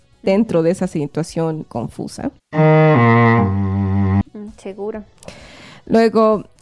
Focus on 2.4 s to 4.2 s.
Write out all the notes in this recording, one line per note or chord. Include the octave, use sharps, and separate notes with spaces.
D#3
A#2
G2